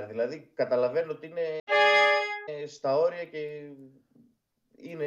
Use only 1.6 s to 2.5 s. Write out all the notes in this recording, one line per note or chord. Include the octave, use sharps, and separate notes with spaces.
G#4 D5 G#6